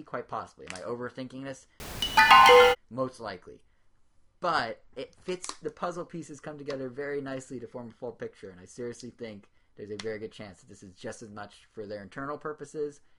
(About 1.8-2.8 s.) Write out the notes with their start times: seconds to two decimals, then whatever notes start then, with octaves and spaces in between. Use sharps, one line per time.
2.02 F#7
2.17 A5 D#6 F#6 A6 B6
2.31 G5 G#5 A#5 C6 D#6
2.46 B4 C7 G7
2.60 F6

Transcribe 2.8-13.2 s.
Most likely. But it fits, the puzzle pieces come together very nicely to form a full picture, and I seriously think there's a very good chance that this is just as much for their internal purposes